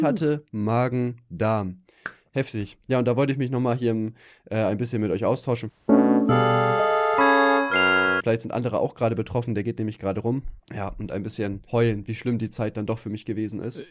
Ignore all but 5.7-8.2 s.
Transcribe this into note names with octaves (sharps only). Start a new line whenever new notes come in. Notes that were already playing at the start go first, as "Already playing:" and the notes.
B2 A3 C#4 D4
B2 G3 G#4 A4 F5 E6
D#5
C#4 B5 C#6 G#6
F#2 B4 F6 C7 F7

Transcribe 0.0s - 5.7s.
hatte Magen-Darm. Heftig. Ja, und da wollte ich mich nochmal hier äh, ein bisschen mit euch austauschen.